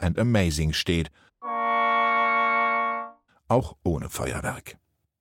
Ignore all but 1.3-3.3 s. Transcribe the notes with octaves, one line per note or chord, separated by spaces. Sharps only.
A#3 D4 C#6